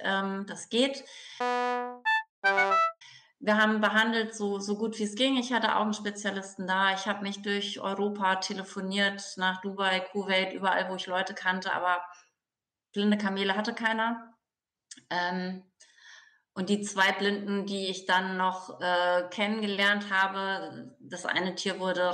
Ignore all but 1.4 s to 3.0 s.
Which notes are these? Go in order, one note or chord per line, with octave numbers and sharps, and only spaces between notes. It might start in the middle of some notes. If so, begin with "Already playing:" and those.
Already playing: B3
A5
G3 G5
F#5
E5